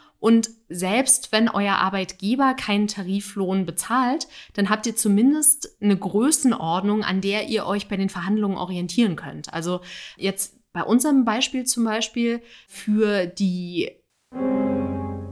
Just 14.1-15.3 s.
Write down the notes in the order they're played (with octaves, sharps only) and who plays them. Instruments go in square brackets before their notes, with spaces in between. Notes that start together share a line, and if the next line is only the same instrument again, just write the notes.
[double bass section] F#1 G3 G#3 C4 C#4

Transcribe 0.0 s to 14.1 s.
und selbst wenn euer Arbeitgeber keinen Tariflohn bezahlt, dann habt ihr zumindest eine Größenordnung, an der ihr euch bei den Verhandlungen orientieren könnt. Also jetzt bei unserem Beispiel zum Beispiel für die